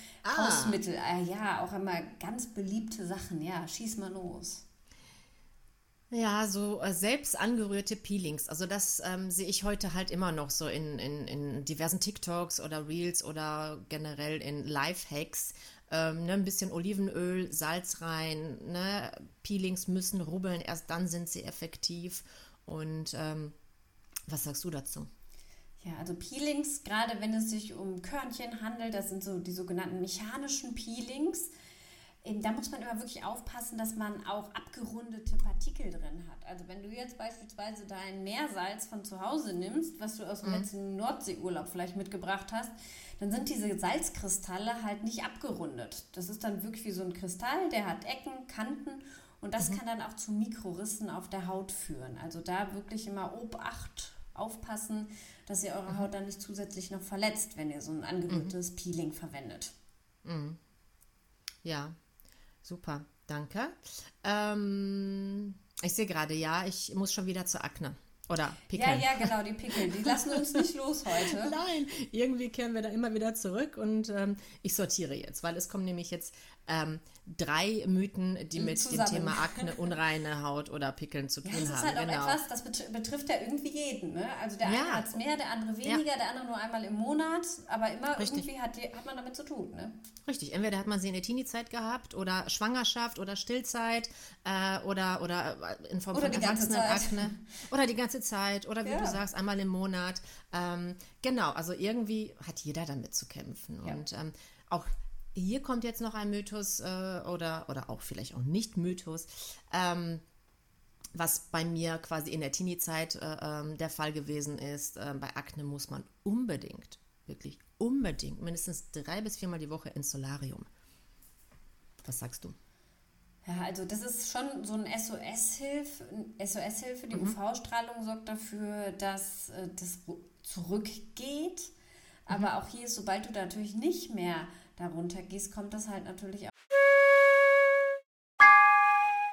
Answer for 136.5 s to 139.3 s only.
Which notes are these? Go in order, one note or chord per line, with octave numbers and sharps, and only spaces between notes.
C#5
G#5 D6 G#6 C7